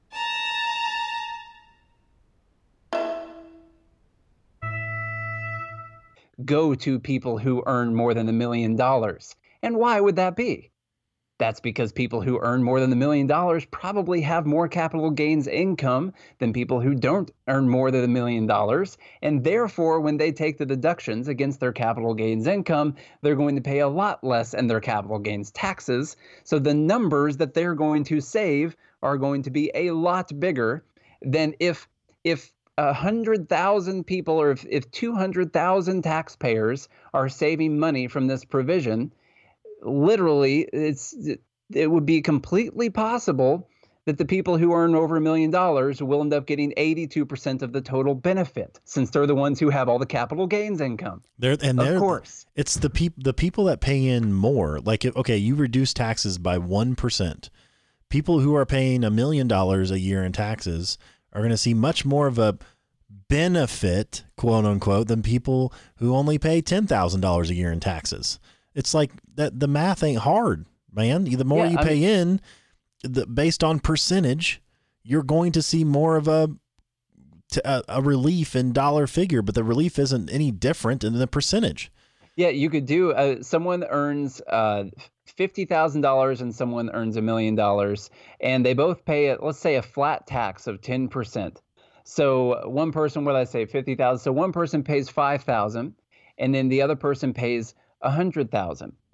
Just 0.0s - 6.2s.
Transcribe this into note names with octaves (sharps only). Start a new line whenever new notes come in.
A5 A#5
E4 E5
A2 E5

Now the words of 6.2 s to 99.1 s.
go to people who earn more than a million dollars. And why would that be? That's because people who earn more than a million dollars probably have more capital gains income than people who don't earn more than a million dollars. And therefore, when they take the deductions against their capital gains income, they're going to pay a lot less in their capital gains taxes. So the numbers that they're going to save are going to be a lot bigger than if if a hundred thousand people or if, if 200,000 taxpayers are saving money from this provision literally, it's it would be completely possible that the people who earn over a million dollars will end up getting 82% of the total benefit since they're the ones who have all the capital gains income. They're, and of course. It's the people the people that pay in more. Like if, okay, you reduce taxes by 1%. People who are paying a million dollars a year in taxes are going to see much more of a benefit, quote unquote, than people who only pay $10,000 a year in taxes. It's like that the math ain't hard, man. The more yeah, you pay mean, in, the, based on percentage, you're going to see more of a, a a relief in dollar figure, but the relief isn't any different in the percentage. Yeah, you could do. Uh, someone earns uh, fifty thousand dollars and someone earns a million dollars, and they both pay, a, let's say, a flat tax of ten percent. So one person, what I say, fifty thousand. So one person pays five thousand, and then the other person pays a hundred thousand.